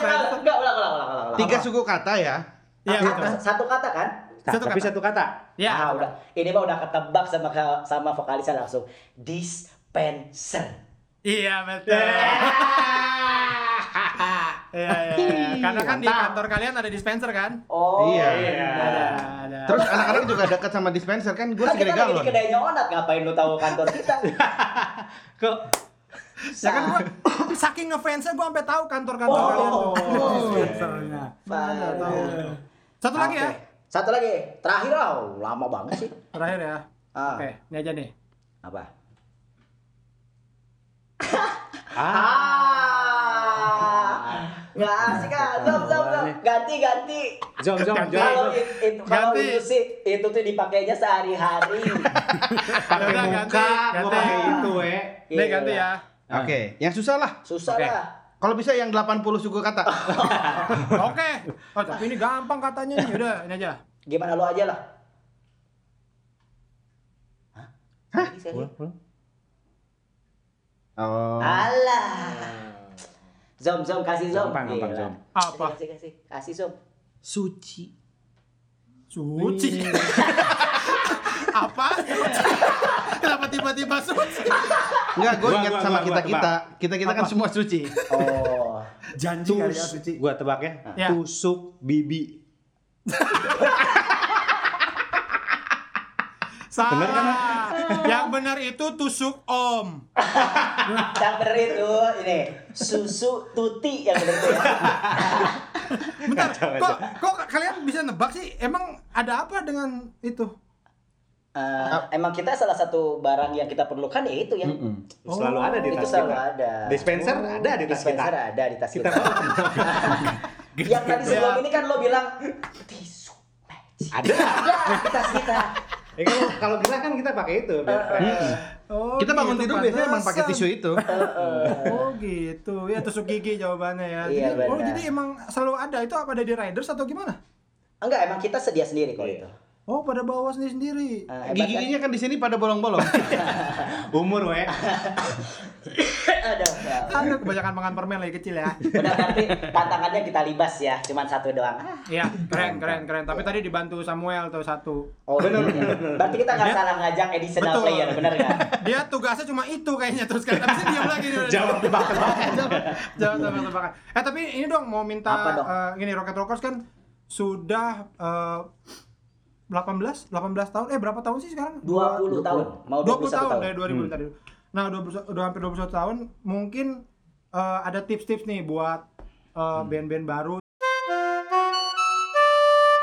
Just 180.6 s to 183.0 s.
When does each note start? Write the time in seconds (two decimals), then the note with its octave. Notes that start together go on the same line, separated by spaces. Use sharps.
180.82 C5
181.08 F4
181.51 F#4
181.72 F#6
181.97 E6
182.35 D5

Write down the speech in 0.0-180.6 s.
iya, Friendster? enggak, ulang, ulang, ulang, ulang. ulang. Tiga suku kata ya. Iya, Ah, betul. Satu kata kan? Nah, Satu tapi kata. satu kata. Ya, ah, udah. Ini mah udah ketebak sama sama vokalisnya langsung. Dispenser. Iya, betul. Iya, iya, iya. Karena kan di kantor kalian ada dispenser kan? Oh, Iya. Ada, ada. Terus anak-anak juga dekat sama dispenser kan gue segede kita lagi di galon. kedainya Onat, ngapain lu tahu kantor kita? Kok Ya kan gua saking ngefansnya gua sampai tahu kantor-kantor Oh. kalian tuh. Dispensernya. Fine. Satu lagi ya. Satu lagi. Terakhir oh, lama banget sih. Terakhir ya. Ah. Oke, ini aja nih. Apa? ah, Nggak asik ah. Zom, zom, zom. Ganti, ganti. jom jom jom. Kalau it- itu kalau Ganti. itu sih itu tuh dipakainya sehari-hari. Pakai Udah, muka, ganti, ganti. itu, we. Nih ganti ya. Oke, yang susah lah. Susah Oke. lah. Kalau bisa yang 80 suku kata. Oke. Oh, tapi ini gampang katanya nih. Udah, ini aja. Gimana lu aja lah. Hah? Sekali. Oh. Alah. Zom, zom, kasih zom. Gampang, gampang. Zom. Apa? Kasih, kasih, kasih zom. Suci. Suci. Apa? Suci? Tiba-tiba suci? Enggak, gue Gua, ingat gua, sama kita-kita. Kita-kita kan Apa? semua suci. Oh. Janji kali ya suci. Gua tebak ya. Ya. Tusuk bibi. Salah. Yang benar itu tusuk om. Yang bener itu ini susu tuti yang bener itu ya. Bentar, kok kok kalian bisa nebak sih? Emang ada apa dengan itu? Eh, emang kita salah satu barang yang kita perlukan ya itu ya. Selalu ada di itu tas selalu kita. ada. Dispenser ada di tas Dispenser kita. ada di tas Kita kita. yang tadi sebelum ini kan lo bilang tisu magic. Ada. Ada di tas kita. Ya, kalau kalau kita kan kita pakai itu. biar fresh. Oh, Kita bangun gitu, tidur biasanya emang pakai tisu itu. Oh gitu, ya tusuk gigi jawabannya ya. Iya, jadi, oh benar. jadi emang selalu ada itu apa ada di riders atau gimana? Enggak, emang kita sedia sendiri kok itu. Oh pada bawa sendiri sendiri. Eh, hebat kan? Kan di sini pada bolong-bolong. Umur, we. Aduh, ya. Aduh kebanyakan makan permen lagi kecil ya. Udah nanti tantangannya kita libas ya, cuman satu doang. Ah, Iya keren keren keren. Tapi tadi dibantu Samuel tuh satu. Oh benar Berarti kita nggak salah ngajak additional Betul. player, bener nggak? Dia tugasnya cuma itu kayaknya terus kan. Habis itu diam lagi dia. Jawab tebak-tebakan. Jawab tebak-tebakan. Eh tapi ini dong mau minta Apa dong? eh, gini Rocket Rockers kan sudah eh, 18 18 tahun eh berapa tahun sih sekarang? 20 tahun, mau 20 21 tahun, tahun. dari 2000 tadi. Nah, udah udah hampir 21 tahun, mungkin eh, ada tips-tips nih buat eh, band-band baru